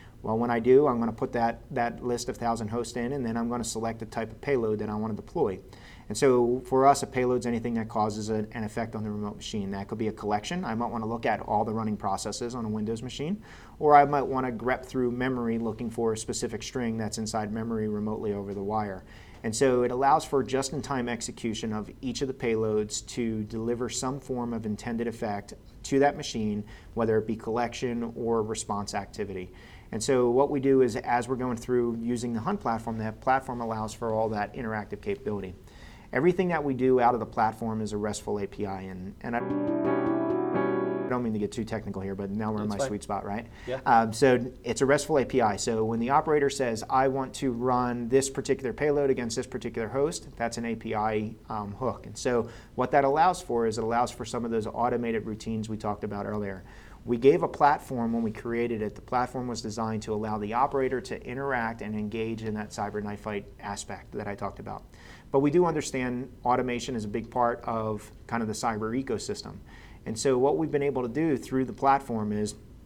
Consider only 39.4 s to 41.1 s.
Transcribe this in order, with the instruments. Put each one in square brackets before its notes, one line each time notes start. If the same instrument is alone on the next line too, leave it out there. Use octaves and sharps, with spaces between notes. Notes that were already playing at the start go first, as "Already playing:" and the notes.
Already playing: [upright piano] B2 G3 C#4
[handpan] D4
E4
[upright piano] B2 G3 C#4 [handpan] G4
[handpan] E4
F#4
[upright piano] B2 G3 C#4